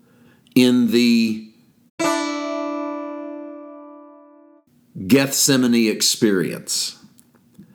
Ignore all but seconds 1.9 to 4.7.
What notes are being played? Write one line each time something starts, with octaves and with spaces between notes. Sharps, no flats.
D4 E4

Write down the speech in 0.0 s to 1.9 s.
in the